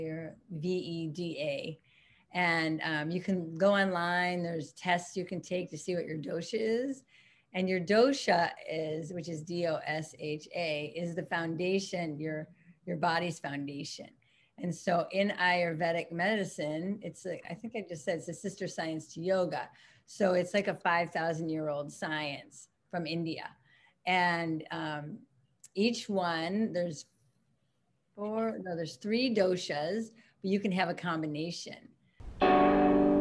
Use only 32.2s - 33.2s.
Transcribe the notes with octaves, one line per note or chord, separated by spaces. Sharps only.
E2 D3 G3 F#4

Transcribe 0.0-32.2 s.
or V E D A. And um, you can go online. There's tests you can take to see what your dosha is. And your dosha is, which is D O S H A, is the foundation, your your body's foundation. And so in Ayurvedic medicine, it's like, I think I just said it's a sister science to yoga. So it's like a 5,000 year old science from India. And um, each one, there's four, no, there's three doshas, but you can have a combination.